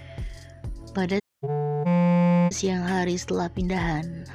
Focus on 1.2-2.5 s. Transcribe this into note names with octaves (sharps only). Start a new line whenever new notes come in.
C#3
D3
F3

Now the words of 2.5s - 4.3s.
siang hari setelah pindahan,